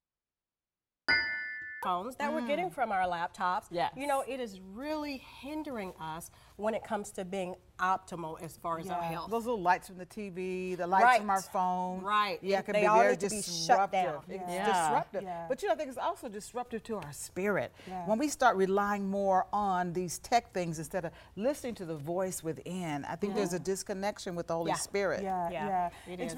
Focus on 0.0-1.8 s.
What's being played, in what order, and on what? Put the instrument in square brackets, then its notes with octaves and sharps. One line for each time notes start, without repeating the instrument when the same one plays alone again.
[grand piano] F#6 B6 C7 [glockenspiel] A6